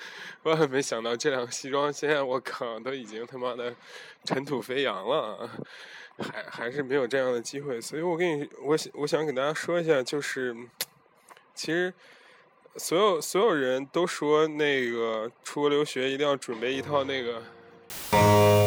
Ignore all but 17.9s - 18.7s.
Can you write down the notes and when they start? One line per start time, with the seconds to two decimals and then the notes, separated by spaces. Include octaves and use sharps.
18.13 G#2